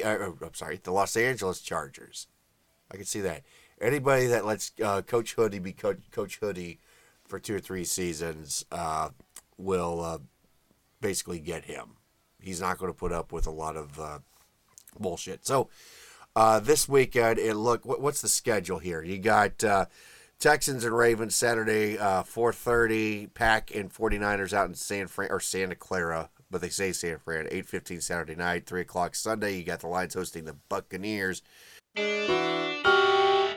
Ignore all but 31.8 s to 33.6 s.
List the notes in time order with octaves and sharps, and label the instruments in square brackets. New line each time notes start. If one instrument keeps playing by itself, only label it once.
[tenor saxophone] G#3 [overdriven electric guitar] D4
[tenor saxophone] E3 [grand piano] F#4
[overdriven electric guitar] A3 D#5 [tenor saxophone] F#4 [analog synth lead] G4 [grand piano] F6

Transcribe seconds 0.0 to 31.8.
Uh, I'm sorry, the Los Angeles Chargers. I could see that. Anybody that lets uh, Coach Hoodie be Coach, Coach Hoodie for two or three seasons uh, will basically get him. He's not going to put up with a lot of bullshit. So this weekend, it look. What, what's the schedule here? You got Texans and Ravens Saturday, uh, 4.30. Pack and 49ers out in San Fran, or Santa Clara, but they say San Fran. 8.15 Saturday night, 3 o'clock Sunday. You got the Lions hosting the Buccaneers.